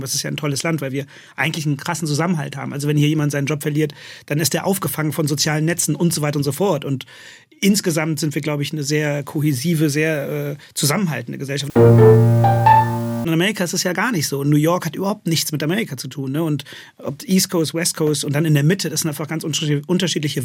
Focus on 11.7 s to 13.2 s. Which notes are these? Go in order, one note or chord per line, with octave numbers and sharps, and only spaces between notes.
A#2 F3 A#4
A4
G5
A5